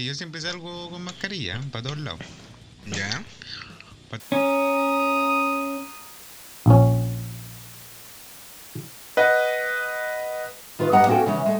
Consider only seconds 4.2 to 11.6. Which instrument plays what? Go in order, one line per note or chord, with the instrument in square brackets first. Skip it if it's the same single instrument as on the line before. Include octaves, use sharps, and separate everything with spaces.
[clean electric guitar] C#4 [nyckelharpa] A#5 D#6
[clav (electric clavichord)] A#1 C#4
[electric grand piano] B4 D#5 F#5
[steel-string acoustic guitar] D#3 F4 B4
G2 G3 D4 D#5 F#5 A#5
A#3 C4 C#4 F#4 A4 G5
C#3 E3 G#3 C#4
G#3 A3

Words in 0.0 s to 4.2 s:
yo siempre salgo con mascarilla, para todos lados. ¿Ya? Para